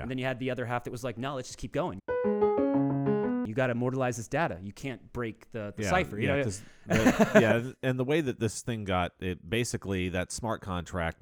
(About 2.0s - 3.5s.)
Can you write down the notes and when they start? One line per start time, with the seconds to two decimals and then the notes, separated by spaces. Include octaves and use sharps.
2.08 B4
2.24 G#3
2.41 G#4
2.58 C#4
2.74 C#3
2.90 C#3
3.06 G#3
3.23 B3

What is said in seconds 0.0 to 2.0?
And then you had the other half that was like, no, let's just keep going.